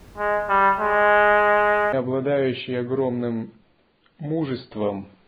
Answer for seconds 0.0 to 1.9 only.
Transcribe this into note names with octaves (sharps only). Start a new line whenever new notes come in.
G#3
G3
G#3